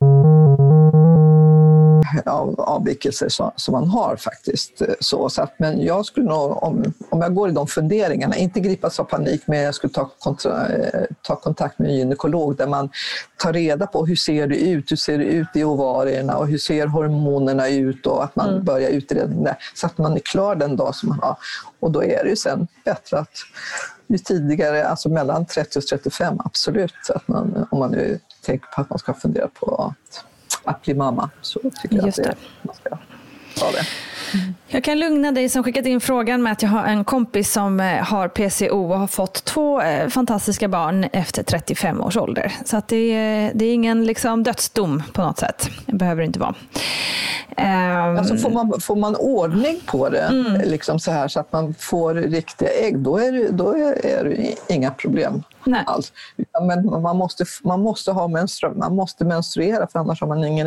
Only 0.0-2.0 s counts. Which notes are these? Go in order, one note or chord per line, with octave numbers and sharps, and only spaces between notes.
C#3
D#3
C#3
C#3
D#3
D#3
E3
D#3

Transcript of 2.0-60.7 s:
av avvikelser som, som, man har faktiskt. Så, så att, men jag skulle nog, om, om jag går i de funderingarna, inte gripas av panik, men jag skulle ta, kontra, eh, ta kontakt med en gynekolog där man tar reda på hur ser det ut, hur ser det ut i ovarierna och hur ser hormonerna ut och att man mm. börjar utredningen där så att man är klar den dag som man har. Och då är det ju sen bättre att ju tidigare, alltså mellan 30 och 35, absolut, så att man, om man nu tänker på att man ska fundera på att att bli mamma. Så tycker jag Just att det, man ska ta det. Jag kan lugna dig som skickat in frågan med att jag har en kompis som eh, har PCO och har fått två eh, fantastiska barn efter 35 års ålder. Så att det, är, det är ingen liksom dödsdom på något sätt. Det behöver det inte vara. Um, alltså får, man, får man ordning på det, mm. liksom så, här, så att man får riktiga ägg, då är det, då är, det inga problem Nej. alls. Men man måste, man, måste ha menstru man måste menstruera, för annars har man ingen